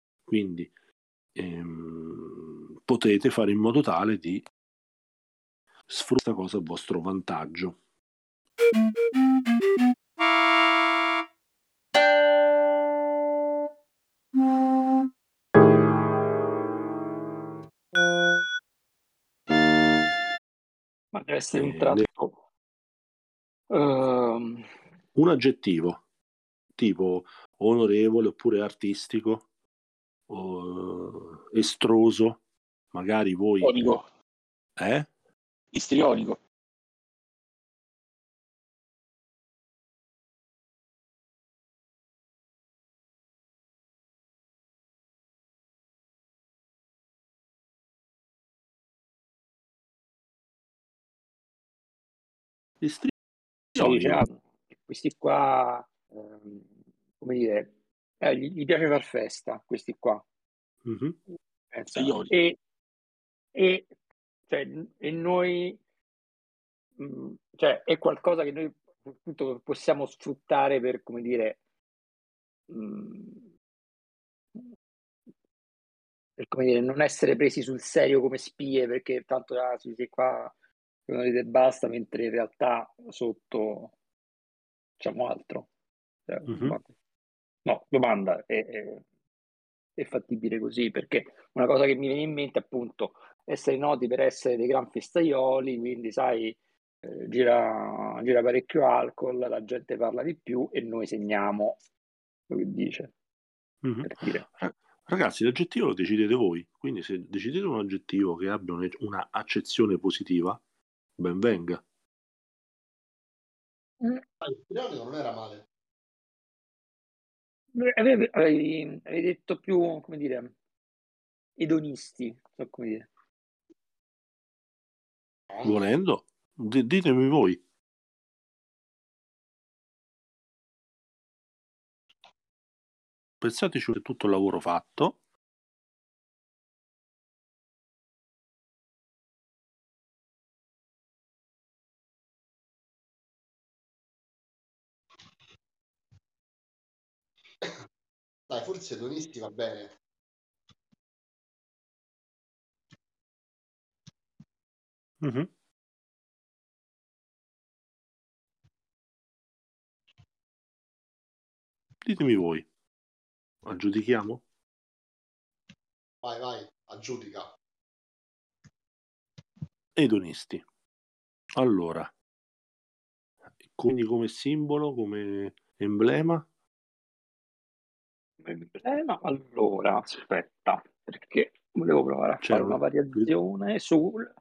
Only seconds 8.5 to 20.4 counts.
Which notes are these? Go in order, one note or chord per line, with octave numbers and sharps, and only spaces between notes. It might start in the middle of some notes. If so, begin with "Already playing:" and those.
A#4
A3
A#4
C4
A#3
G4
B3
E4 F5 A#5 C#6 D6
D4 G5
C4
A2 D#3 G4 G#4 G#6
F3 F#6
D#2 F5 A6